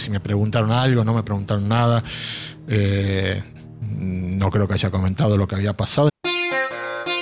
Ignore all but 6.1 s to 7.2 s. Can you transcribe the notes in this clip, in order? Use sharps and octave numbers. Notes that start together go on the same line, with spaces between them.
F4
C4
A#2
F4